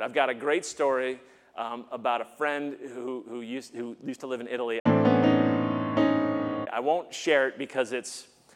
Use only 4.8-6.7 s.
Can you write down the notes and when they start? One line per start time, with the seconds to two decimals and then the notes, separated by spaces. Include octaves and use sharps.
4.85 A2 E3 C4 D4
5.05 B3 C#4
5.23 C#4 D#4
5.97 C#4 D#4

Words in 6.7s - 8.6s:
I won't share it because it's,